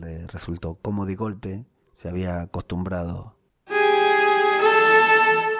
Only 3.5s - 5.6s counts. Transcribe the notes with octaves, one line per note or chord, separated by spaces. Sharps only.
G4 G#4
A4